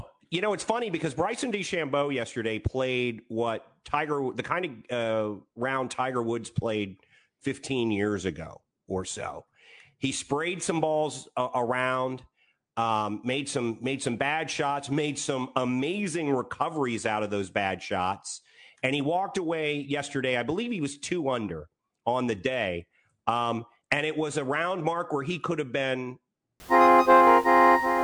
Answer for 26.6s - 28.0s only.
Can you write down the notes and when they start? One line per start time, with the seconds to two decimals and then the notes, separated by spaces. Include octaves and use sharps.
26.70 C4 F4 G#4 A#5
26.80 D#6
26.98 D#6
27.07 C4 F4 G#4 C5
27.26 A#4
27.44 C4 F4 G#4 A#5
27.83 C4 F4 G#4